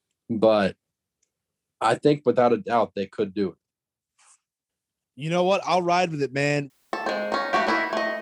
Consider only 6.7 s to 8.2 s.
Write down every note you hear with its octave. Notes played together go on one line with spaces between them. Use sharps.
A4
G#3 C4
C#4 D#4
G3 A3 F#4 G4
E3 D#4 E4 A#4 E5
A3 D#5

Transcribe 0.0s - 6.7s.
but I think without a doubt they could do it. You know what? I'll ride with it, man.